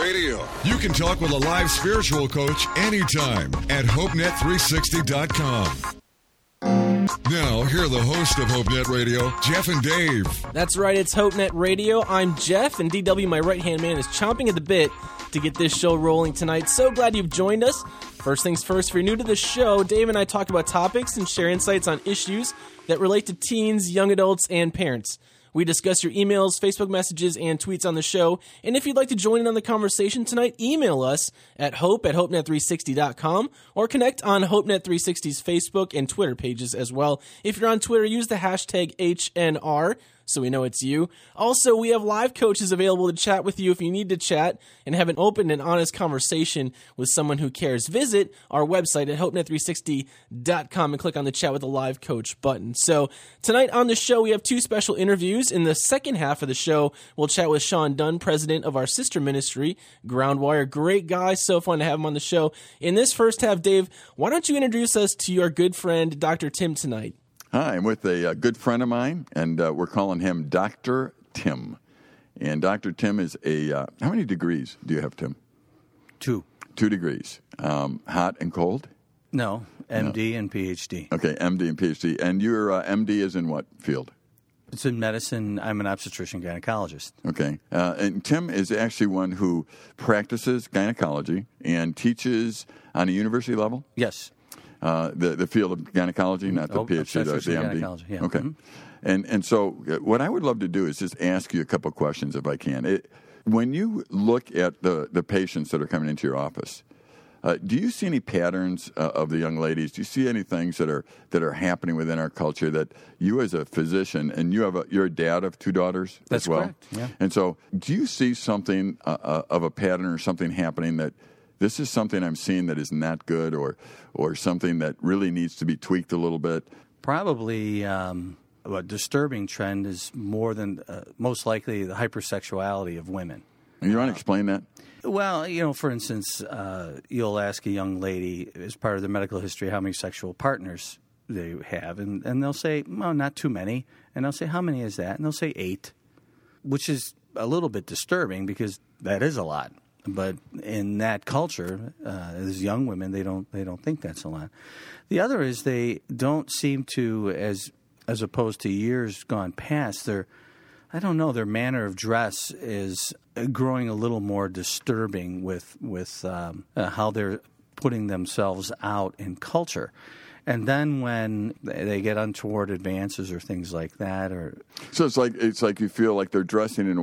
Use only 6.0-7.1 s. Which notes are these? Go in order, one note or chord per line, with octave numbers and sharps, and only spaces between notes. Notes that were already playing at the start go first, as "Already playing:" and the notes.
F2 A#2 G3